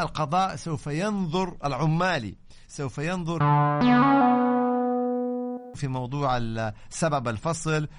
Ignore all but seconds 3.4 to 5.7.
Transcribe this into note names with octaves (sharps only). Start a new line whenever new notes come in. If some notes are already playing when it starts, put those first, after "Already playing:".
Already playing: D3
B3
C#4
B3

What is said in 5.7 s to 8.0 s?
في موضوع سبب الفصل